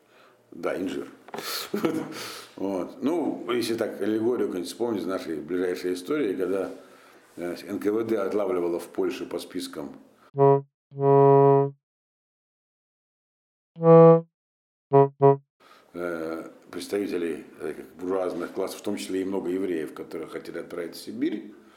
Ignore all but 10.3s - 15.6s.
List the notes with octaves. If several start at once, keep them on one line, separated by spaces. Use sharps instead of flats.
C#3
C#3
E3
C#3
C#3